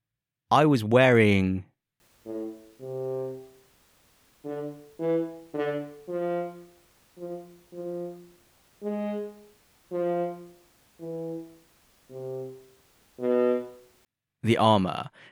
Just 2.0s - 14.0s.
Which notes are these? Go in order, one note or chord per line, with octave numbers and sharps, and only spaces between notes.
A2
C3
D3
E3
D3
F3
F3
F3
G#3
F3
E3
C3
B2